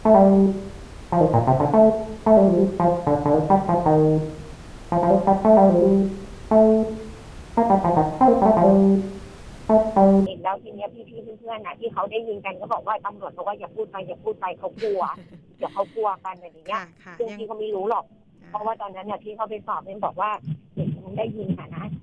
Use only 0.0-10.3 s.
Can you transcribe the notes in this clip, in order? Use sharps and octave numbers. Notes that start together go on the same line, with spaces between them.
A3
G3
F3
D#3
A#2
C3
D3
A3
A3
G3
F3
G3
F3
D3
D3
D#3
G3
F3
D#3
F3
F3
G3
G3
A3
G3
F3
G3
A3
A#3
G3
F3
D#3
C4
A#3
G3
A3
F3
G3
A3
G3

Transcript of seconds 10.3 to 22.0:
แล้วทีเนี้ยพี่ๆเพื่อนๆน่ะที่เขาได้ยินกันก็บอกว่าตำรวจบอกว่าอย่าพูดไปอย่าพูดไปเขากลัวเดี๋ยวเขากลัวกันอะไรอย่างเงี้ยค่ะค่ะซึ่งยังพี่ก็ไม่รู้หรอกเพราะว่าตอนนั้นเนี่ยที่เขาไปสอบเนี่ยบอกว่าเห็นได้ยินค่ะนะ